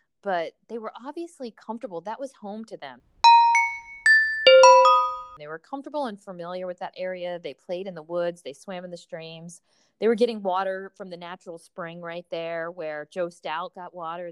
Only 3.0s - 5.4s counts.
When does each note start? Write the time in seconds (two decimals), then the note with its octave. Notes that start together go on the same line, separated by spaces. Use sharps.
3.24 A#5
3.55 C#7
4.06 A6
4.47 C5
4.63 B5
4.85 D#6